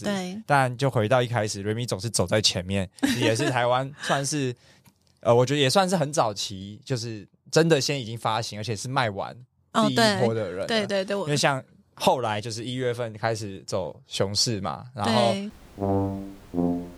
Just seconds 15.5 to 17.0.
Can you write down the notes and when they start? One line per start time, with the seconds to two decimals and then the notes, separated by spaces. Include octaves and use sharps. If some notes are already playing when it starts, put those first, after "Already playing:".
15.78 G2
16.53 F2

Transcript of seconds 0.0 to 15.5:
对，但就回到一开始，，Remy 总是走在前面，也是台湾算是呃，我觉得也算是很早期，就是真的先已经发行，而且是卖完第一波的人了。对对对，我因为像后来就是一月份开始走熊市嘛，然后